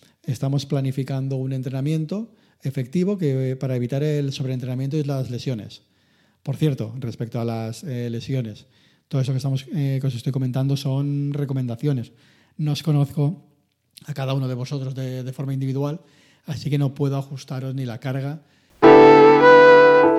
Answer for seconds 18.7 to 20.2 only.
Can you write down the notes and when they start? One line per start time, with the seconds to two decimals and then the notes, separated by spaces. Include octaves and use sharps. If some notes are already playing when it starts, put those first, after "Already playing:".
18.83 D3 B3 E4 G4 A4
19.43 B4
20.03 E4 A4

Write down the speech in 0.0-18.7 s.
estamos planificando un entrenamiento efectivo que, para evitar el sobreentrenamiento y las lesiones. Por cierto, respecto a las eh, lesiones, todo eso que, estamos, eh, que os estoy comentando son recomendaciones. No os conozco a cada uno de vosotros de forma individual, así que no puedo ajustaros ni la carga